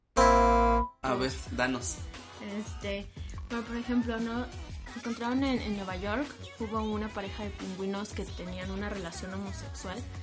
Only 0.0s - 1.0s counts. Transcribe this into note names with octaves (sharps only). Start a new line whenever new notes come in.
A1 A#3 C4 E4 B5